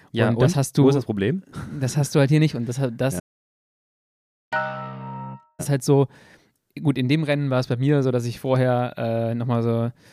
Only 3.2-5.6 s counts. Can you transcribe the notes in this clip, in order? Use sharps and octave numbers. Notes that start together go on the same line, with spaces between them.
C2 D#5 G5 A#5 E6 F#6